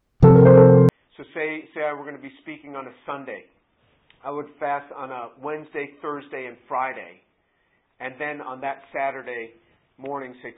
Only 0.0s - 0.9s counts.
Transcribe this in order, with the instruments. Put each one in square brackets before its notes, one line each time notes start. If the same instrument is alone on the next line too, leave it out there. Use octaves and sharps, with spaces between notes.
[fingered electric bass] C3 F3 C4 [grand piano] A4
[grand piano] A#4
C5
A4